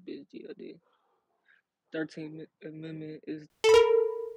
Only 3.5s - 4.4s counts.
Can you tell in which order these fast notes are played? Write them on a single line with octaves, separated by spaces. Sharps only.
A4 B5 A#4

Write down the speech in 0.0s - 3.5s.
bitch GOD. 13th Amendment is